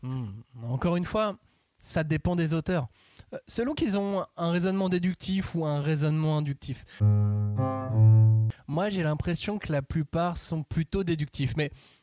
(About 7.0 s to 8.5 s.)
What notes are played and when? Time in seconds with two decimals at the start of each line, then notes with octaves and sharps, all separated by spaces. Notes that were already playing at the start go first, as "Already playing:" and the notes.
Already playing: G#2
7.57 C3
7.91 A2